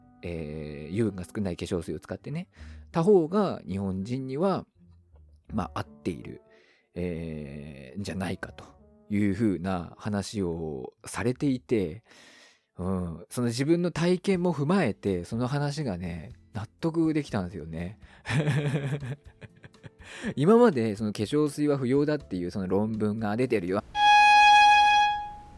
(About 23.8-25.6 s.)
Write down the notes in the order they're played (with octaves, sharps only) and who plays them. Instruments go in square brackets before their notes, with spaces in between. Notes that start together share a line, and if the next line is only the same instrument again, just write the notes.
[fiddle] G#5